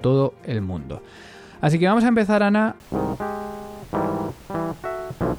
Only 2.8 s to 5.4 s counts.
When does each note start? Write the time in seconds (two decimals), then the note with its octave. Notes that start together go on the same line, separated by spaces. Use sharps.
2.92 C2 G#2 D#3
3.20 G#3 G4
3.93 G#2 D#3 E3 G3
4.50 E3 G3
4.84 F#4 A4 E5
5.21 B1 D3 E3 F3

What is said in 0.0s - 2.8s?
todo el mundo. Así que vamos a empezar, Ana,